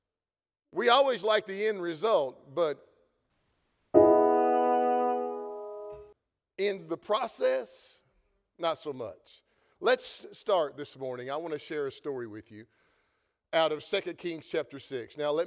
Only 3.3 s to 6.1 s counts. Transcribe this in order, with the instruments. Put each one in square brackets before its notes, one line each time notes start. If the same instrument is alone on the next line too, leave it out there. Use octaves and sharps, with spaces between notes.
[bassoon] B3 [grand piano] E4 G#4 D#5